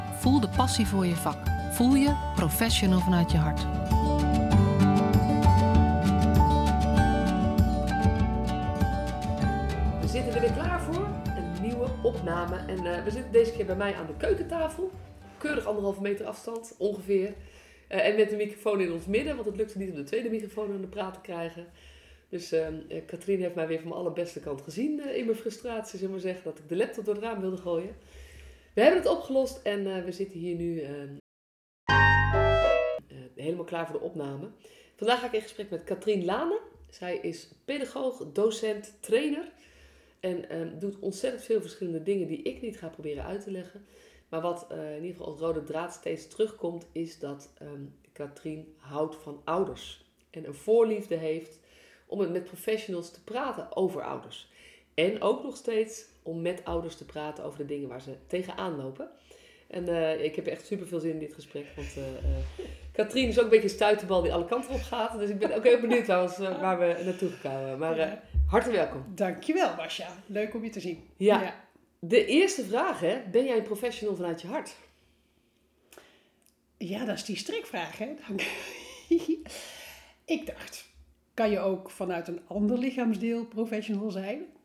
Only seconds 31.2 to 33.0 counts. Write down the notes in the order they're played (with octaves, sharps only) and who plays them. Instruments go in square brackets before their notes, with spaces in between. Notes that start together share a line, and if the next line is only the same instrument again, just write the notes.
[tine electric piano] G1 G#5 G6 [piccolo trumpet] A#5 [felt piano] C6 C#6 A#6
[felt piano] G4 D5 A5 [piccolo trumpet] E5
[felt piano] B4 C#5 D#5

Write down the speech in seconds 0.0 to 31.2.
voel de passie voor je vak, voel je professional vanuit je hart. We zitten er weer klaar voor, een nieuwe opname. En eh, we zitten deze keer bij mij aan de keukentafel. Keurig anderhalve meter afstand, ongeveer. Eh, en met de microfoon in ons midden, want het lukte niet om de tweede microfoon aan de praat te krijgen. Dus uh, Katrien heeft mij weer van mijn allerbeste kant gezien uh, in mijn frustratie, zullen we zeggen, dat ik de laptop door het raam wilde gooien. We hebben het opgelost en we zitten hier nu